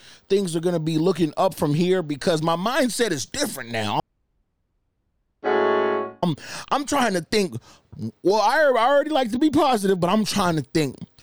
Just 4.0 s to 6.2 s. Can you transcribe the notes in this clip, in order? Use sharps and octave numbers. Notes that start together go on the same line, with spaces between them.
A2 G#3 C#4 F#4